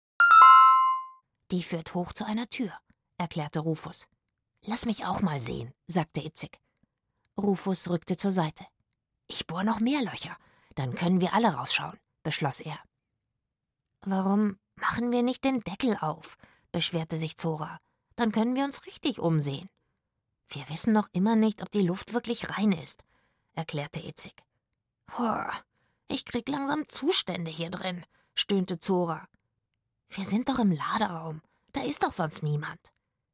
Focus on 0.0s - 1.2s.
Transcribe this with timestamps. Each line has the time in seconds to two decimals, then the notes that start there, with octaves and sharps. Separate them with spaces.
0.20 F6
0.31 E6
0.42 C6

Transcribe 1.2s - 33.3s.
Die führt hoch zu einer Tür, erklärte Rufus. Lass mich auch mal sehen, sagte Itzig. Rufus rückte zur Seite. Ich bohr noch mehr Löcher, dann können wir alle rausschauen, beschloss er. Warum machen wir nicht den Deckel auf? beschwerte sich Zora. Dann können wir uns richtig umsehen. Wir wissen noch immer nicht, ob die Luft wirklich rein ist, erklärte Itzig. Boah, ich krieg langsam Zustände hier drin, stöhnte Zora. Wir sind doch im Laderaum, da ist doch sonst niemand.